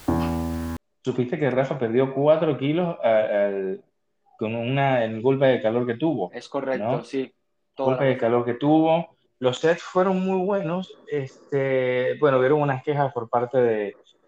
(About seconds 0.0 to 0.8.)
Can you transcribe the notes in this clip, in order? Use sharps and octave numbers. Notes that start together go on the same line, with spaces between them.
E2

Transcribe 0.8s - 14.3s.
supiste que Rafa perdió 4 kilos con una, el golpe de calor que tuvo. Es correcto, sí. El golpe de calor que tuvo. Los sets fueron muy buenos. Este, bueno, vieron unas quejas por parte de,